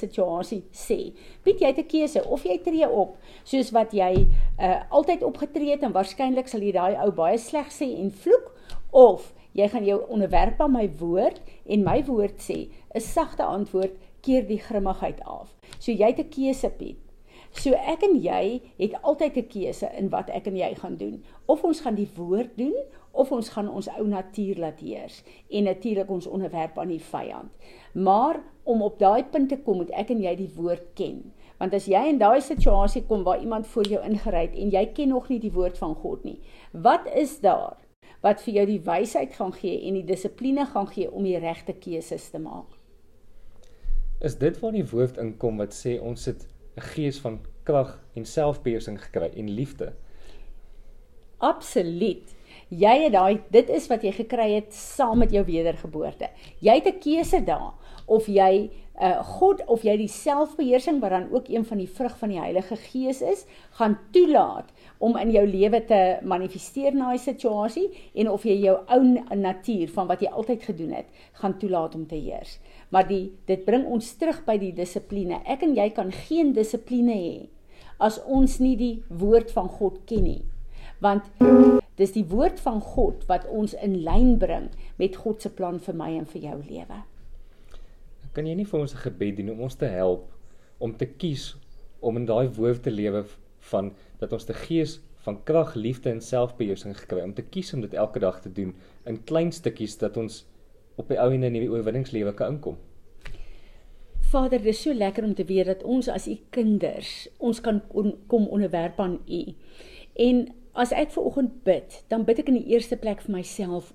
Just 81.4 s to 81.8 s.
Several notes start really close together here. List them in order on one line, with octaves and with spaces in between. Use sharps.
B3 G#4 C4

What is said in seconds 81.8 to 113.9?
dis die woord van God wat ons in lyn bring met God se plan vir my en vir jou lewe. Kan jy nie vir ons 'n gebed doen om ons te help om te kies om in daai woord te lewe van dat ons te gees van krag, liefde en selfbeheersing gekry om te kies om dit elke dag te doen in klein stukkies dat ons op die ou en die oorwinningslewe kan inkom. Vader, dit is so lekker om te weet dat ons as u kinders, ons kan on, kom onderwerp aan u. En as ek ver oggend bid, dan bid ek in die eerste plek vir myself